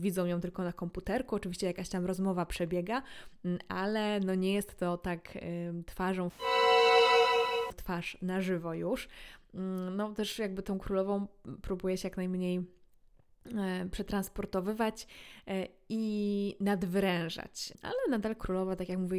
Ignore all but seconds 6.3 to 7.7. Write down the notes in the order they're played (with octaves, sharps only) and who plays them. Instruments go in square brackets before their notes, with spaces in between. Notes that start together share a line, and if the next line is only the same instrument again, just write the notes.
[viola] A#4 B5 [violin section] C5 F#5 E6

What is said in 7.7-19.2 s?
w twarz na żywo już. Mm, no też jakby tą królową próbuje się jak najmniej e, przetransportowywać e, i nadwyrężać. Ale nadal królowa, tak jak mówię,